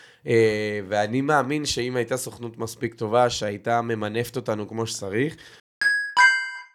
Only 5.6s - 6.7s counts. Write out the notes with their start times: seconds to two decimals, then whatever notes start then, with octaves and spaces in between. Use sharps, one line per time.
5.81 G#6
6.17 B5 G6 C7